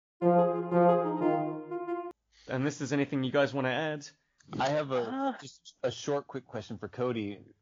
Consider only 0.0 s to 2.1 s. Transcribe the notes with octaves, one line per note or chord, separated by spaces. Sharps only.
F3 F4
G#4
F4
F3 F4
G#4
D#4
D#4
D#3 F4
F4
F4